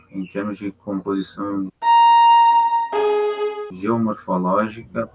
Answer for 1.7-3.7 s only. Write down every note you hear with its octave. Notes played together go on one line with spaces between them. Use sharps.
A#5
G#4